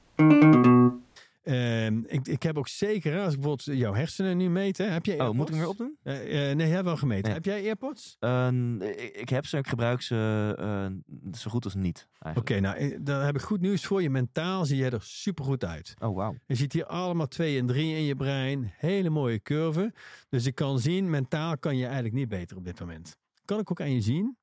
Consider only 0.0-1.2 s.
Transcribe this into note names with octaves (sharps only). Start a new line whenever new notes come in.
D#3
D4
D#3
B2
B2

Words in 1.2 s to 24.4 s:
Ehm, ik, ik heb ook zeker, als ik bijvoorbeeld jouw hersenen nu meet. Hè, heb jij Oh, AirPods? moet ik hem weer opdoen? Eh, eh, nee, hebt wel gemeten. Ja. Heb jij AirPods? Eh, ik, ik heb ze, ik gebruik ze eh, zo goed als niet. Oké, nou, eh, dan heb ik goed nieuws voor je. Mentaal zie je er super goed uit. Oh, wauw. Je ziet hier allemaal 2 en 3 in je brein. Hele mooie curve. Dus ik kan zien, mentaal kan je eigenlijk niet beter op dit moment. Kan ik ook aan je zien.